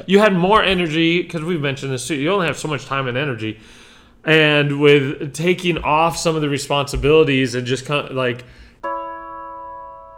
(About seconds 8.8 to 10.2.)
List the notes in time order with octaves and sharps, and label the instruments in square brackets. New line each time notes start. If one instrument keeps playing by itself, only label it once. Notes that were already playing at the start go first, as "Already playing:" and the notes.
[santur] E4 C#5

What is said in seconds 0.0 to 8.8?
you had more energy because we've mentioned this too. You only have so much time and energy, and with taking off some of the responsibilities and just kind of like